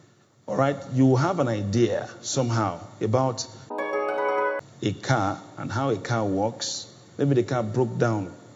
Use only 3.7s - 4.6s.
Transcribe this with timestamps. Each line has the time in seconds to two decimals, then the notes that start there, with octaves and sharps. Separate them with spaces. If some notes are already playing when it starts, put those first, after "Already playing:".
Already playing: G#3 B3 D#4
3.78 C#5
3.93 G#4
4.08 F#5
4.18 B4
4.28 G#4
4.38 B4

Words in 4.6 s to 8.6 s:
a car and how a car works. Maybe the car broke down